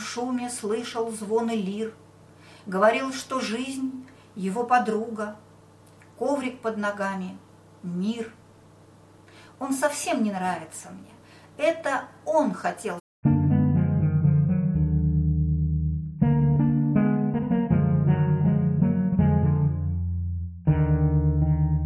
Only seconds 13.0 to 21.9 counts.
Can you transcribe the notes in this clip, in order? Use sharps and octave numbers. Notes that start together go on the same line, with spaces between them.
F#2 D3 A#3 D4
G#3 B3
F3 G#3
D#3
D3 F3
D#3 F#3
D#2 D3
D2 D3 F#3 A#3
A#3 D4
G#3 B3
A#3
B3
F#3 A#3
F#2 D3 F3 G#3
D#3 F#3
F3 G#3
F#3 A#3
F#3
F2 D3 F3 G#3
D3 F3
D#2 D3 D#3
D#3